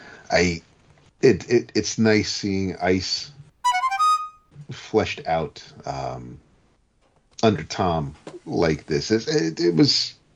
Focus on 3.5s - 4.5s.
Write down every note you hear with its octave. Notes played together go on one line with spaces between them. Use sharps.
B5
F#5
C6
G5
D#6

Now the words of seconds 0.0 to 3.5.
I, it, it it's nice seeing Ice